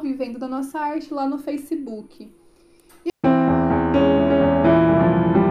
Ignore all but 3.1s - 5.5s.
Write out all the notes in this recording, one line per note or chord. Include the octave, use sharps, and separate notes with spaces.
E3 C4
E2
E2
G#3 C#4
E3
C#4
E2
A#2 E3 E4
C2 E4
F3 F4
C2
G3